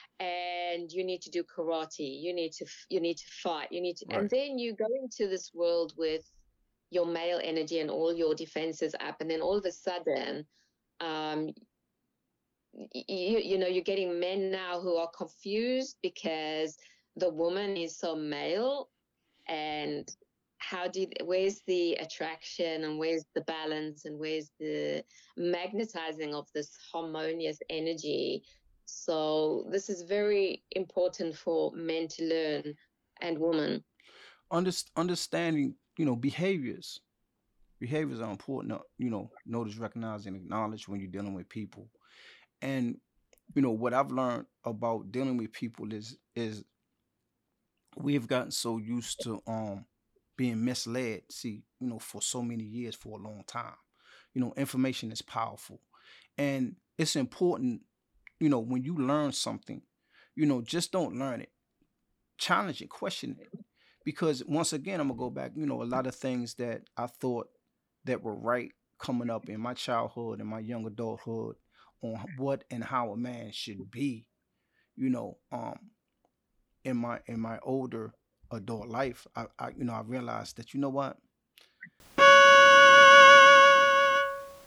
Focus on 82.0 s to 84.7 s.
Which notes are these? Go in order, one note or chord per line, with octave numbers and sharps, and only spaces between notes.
C#5 F#6